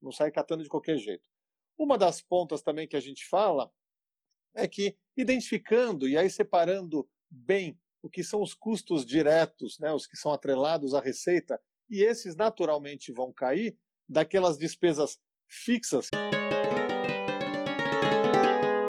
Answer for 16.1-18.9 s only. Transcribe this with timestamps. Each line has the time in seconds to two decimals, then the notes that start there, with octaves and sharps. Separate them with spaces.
16.13 G#3 D5
16.32 G#3 C#5
16.51 G#3 C5
16.64 A4
16.71 B3
16.77 A#4
16.89 G3 A#4
17.04 G3 B4 C5
17.28 D4 C5
17.41 C#5
17.47 D4
17.54 D5
17.66 C#4 C#5
17.79 A#4
17.85 C#4
17.92 A4
18.02 G#3 G#4
18.11 A4
18.24 B3
18.34 G4
18.43 G#3 G#4
18.63 G#3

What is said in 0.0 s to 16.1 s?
não sai catando de qualquer jeito. Uma das pontas também que a gente fala é que identificando e aí separando bem o que são os custos diretos, né, os que são atrelados à receita, e esses naturalmente vão cair daquelas despesas fixas,